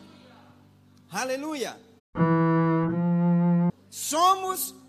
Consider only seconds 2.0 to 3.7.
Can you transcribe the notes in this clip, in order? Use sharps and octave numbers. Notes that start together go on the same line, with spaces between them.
E3
F3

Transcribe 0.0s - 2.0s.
Aleluia.